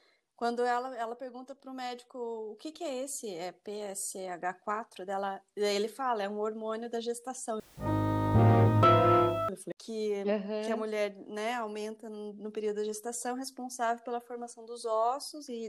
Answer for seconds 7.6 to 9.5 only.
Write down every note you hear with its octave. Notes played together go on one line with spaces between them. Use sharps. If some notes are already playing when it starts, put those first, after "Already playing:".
G#1 D#4
A2 F#3 A#3 G4
F3 F4 B4 E5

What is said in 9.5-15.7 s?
Eu falei que, Uhum. que a mulher né, aumenta no, período da gestação, responsável pela formação dos ossos e